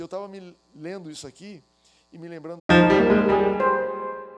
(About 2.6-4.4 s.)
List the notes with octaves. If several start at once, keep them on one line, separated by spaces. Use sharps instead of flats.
F3 D#4
G3
A#3
G#3
G3 G#4
C5